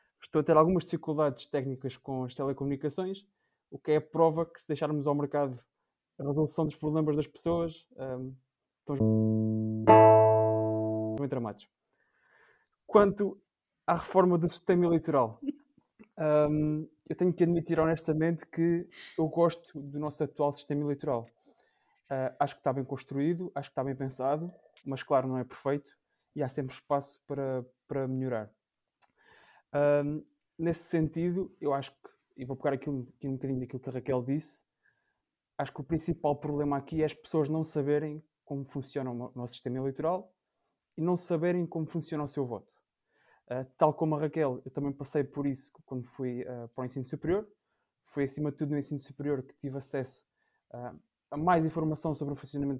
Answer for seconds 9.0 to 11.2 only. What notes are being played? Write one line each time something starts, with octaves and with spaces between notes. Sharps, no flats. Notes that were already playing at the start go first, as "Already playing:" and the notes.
Already playing: A2
A2 A3 E4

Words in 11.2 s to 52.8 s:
bem tramados. Quanto à reforma do sistema eleitoral, um, eu tenho que admitir honestamente que eu gosto do nosso atual sistema eleitoral. Uh, acho que está bem construído, acho que está bem pensado, mas claro, não é perfeito e há sempre espaço para, para melhorar. Um, nesse sentido, eu acho que e vou pegar aqui um, aqui um bocadinho daquilo que a Raquel disse, acho que o principal problema aqui é as pessoas não saberem como funciona o nosso sistema eleitoral e não saberem como funciona o seu voto. Uh, tal como a Raquel, eu também passei por isso quando fui uh, para o ensino superior. Foi acima de tudo no ensino superior que tive acesso uh, a mais informação sobre o funcionamento